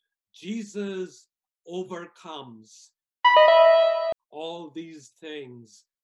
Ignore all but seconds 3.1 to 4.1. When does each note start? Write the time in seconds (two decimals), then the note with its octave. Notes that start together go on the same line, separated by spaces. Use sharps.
3.25 B5
3.36 D#5
3.48 E5